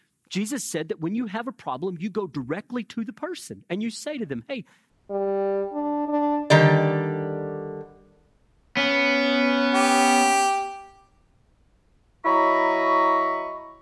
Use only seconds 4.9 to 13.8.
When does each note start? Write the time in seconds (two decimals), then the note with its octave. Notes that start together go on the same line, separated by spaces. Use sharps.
5.10 G3
5.73 D4
6.08 D4
6.50 D3 D#3 G3 D5
8.77 B3 C#4
9.74 G4
12.25 F#3 E4 D#5 A#5 B5 C#6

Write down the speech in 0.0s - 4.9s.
Jesus said that when you have a problem, you go directly to the person and you say to them, Hey,